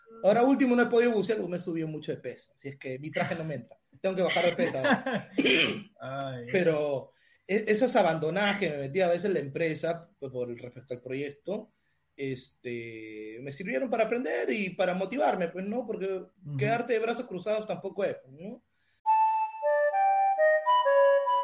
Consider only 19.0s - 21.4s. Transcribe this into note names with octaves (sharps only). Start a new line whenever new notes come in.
A5
D5
G5
D#5
B5
C#5
B5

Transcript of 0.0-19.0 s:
Ahora último no he podido bucear porque me subió mucho de peso. Así es que mi traje no me entra tengo que bajar de peso. Pero e, esos abandonadas que me metí a veces en la empresa pues, por respecto al proyecto, este, me sirvieron para aprender y para motivarme, pues, ¿no? Porque quedarte de brazos cruzados tampoco es, ¿no?